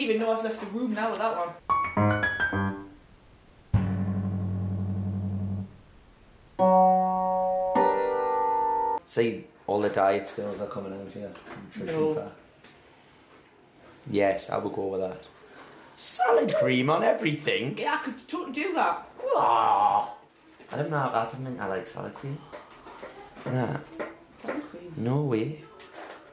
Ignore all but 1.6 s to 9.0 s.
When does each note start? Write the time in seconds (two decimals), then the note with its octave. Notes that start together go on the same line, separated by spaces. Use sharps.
1.70 C#6
1.84 C#7
1.97 G#2
2.11 F#6
2.23 G#6
2.40 G6
2.53 G2
3.73 G2 C#3 F#3 G3
6.59 F#3
7.75 D4 G4 A#4 B4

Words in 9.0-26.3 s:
See, all the diet skills are coming out here. No. Yes, I would go with that. Salad cream on everything. Yeah, I could do that. Ah, I don't know. I don't think I like salad cream. Cream. no way.